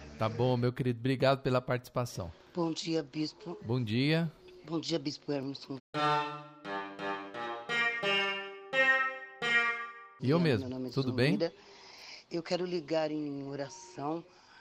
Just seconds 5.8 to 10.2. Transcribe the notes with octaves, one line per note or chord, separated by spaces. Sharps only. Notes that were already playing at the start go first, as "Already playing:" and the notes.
D3
G2
G2
A#2
A#3
G3
C4
A#3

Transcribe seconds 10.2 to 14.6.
E eu mesmo. Meu nome é Tudo bem? Eu quero ligar em oração